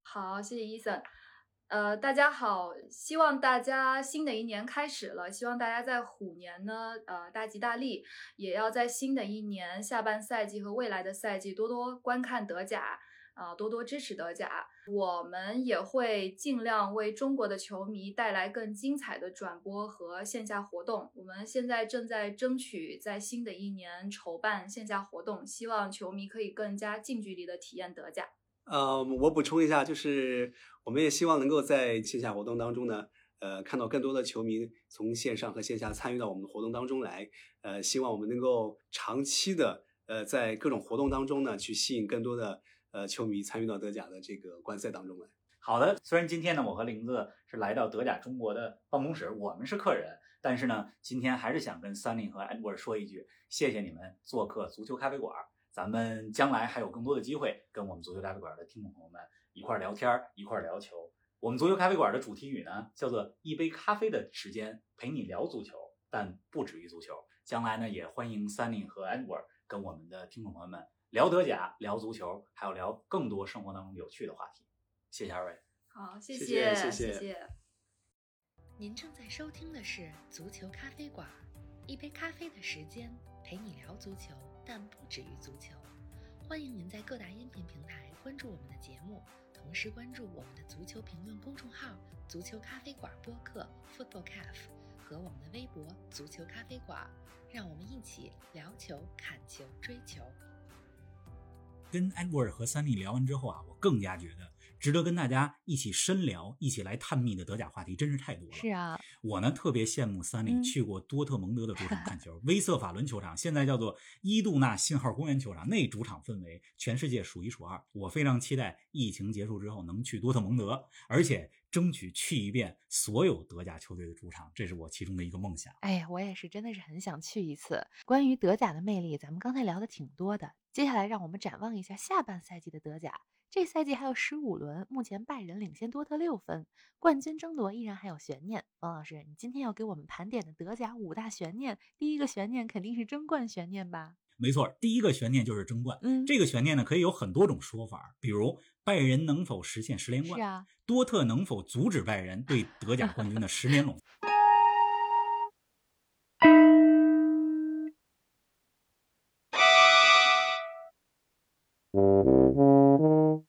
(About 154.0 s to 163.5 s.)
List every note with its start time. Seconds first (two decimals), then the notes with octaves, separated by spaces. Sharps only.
154.23 G#4 G#5 A#5
156.42 D#4 E5 B5
159.55 E5 F#5 D6 D#6
161.94 G2
162.24 C2
162.56 C#3
162.99 D#3